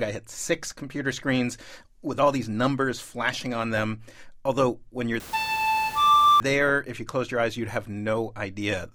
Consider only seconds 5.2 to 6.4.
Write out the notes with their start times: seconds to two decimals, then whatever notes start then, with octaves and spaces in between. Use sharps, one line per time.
5.33 A5
5.96 D6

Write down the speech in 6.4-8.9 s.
there, if you closed your eyes, you'd have no idea